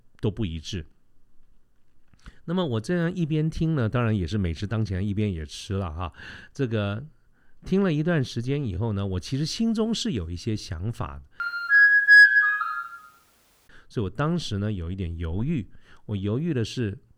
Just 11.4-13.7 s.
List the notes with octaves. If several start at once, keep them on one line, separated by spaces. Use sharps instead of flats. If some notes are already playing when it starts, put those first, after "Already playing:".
Already playing: F6
G#6
G#6
G6
D#6
F6